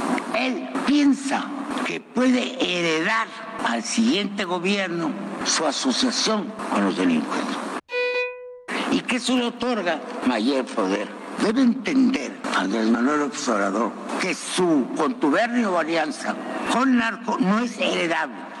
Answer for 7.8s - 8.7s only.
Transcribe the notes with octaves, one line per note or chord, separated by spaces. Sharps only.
B4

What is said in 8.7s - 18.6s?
y que eso le otorga mayor poder. Debe entender Andrés Manuel Observador que su contubernio o alianza con narco no es heredable.